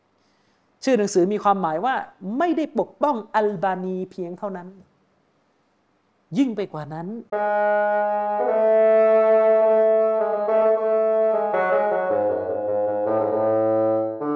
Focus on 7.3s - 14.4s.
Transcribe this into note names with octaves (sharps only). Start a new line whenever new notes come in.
G#3
B3
A3
A3
G#3
G#3
A3
A3
A3
G#3
F#3
G#3
F#3
G#2
F#2
G#2
G#2
G#2
A2
G#2
A2
D3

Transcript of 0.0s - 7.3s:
ชื่อหนังสือมีความหมายว่าไม่ได้ปกป้องอัลบานีเพียงเท่านั้นยิ่งไปกว่านั้น